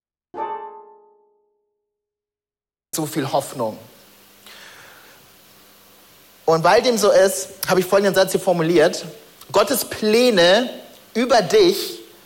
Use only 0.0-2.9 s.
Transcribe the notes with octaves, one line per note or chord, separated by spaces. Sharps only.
F4 G#4 A4 D5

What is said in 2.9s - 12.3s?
so viel Hoffnung. Und weil dem so ist, habe ich folgenden Satz hier formuliert. Gottes Pläne über dich